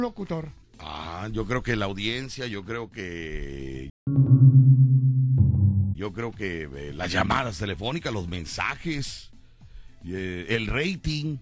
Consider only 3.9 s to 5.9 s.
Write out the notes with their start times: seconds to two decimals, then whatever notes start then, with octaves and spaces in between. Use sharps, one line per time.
4.07 C#3
4.16 C3
4.26 A#2 C#3
5.38 F2 G#2
5.55 G2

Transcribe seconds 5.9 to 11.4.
yo creo que eh, las llamadas telefónicas, los mensajes, el rating